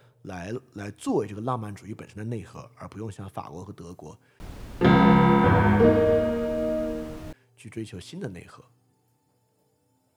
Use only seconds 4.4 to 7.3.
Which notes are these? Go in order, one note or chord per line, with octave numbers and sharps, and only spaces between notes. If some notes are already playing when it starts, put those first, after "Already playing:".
C#2 F3
G#1 E2
A#3 D#4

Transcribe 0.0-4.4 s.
来来作为这个浪漫主义本身的内核，而不用像法国和德国